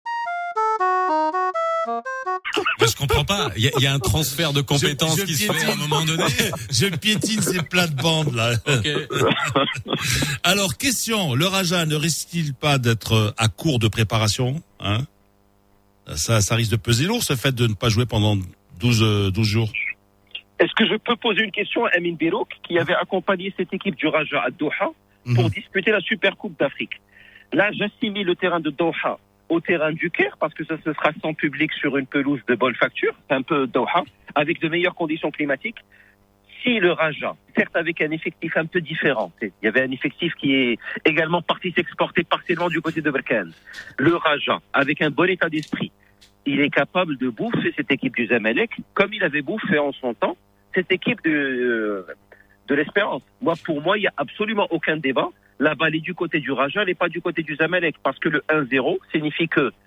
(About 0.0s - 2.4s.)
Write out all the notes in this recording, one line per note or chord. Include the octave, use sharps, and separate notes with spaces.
A#5
F5
A4
F#4
D#4
F#4
E5
A#3
C5
F#4